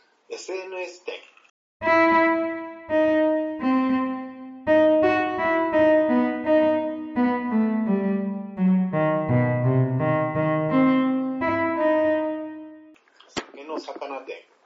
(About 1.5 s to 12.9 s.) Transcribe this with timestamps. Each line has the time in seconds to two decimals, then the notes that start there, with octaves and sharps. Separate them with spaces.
1.83 E4
2.90 D#4
3.61 C4
4.67 D#4
5.03 F#4
5.38 E4
5.73 D#4
6.09 B3
6.45 D#4
7.16 B3
7.51 A3
7.86 G3
8.57 F#3
8.93 D#3
9.29 B2
9.64 C3
10.00 D#3
10.35 D#3
10.70 C4
11.41 E4
11.77 D#4